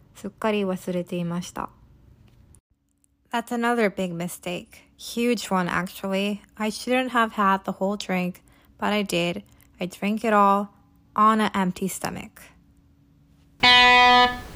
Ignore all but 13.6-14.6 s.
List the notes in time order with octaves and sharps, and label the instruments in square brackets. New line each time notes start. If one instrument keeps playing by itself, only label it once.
[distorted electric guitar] B3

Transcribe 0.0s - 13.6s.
すっかり忘れていました。That's another big mistake. Huge one, actually. I shouldn't have had the whole drink, but I did. I drank it all on an empty stomach.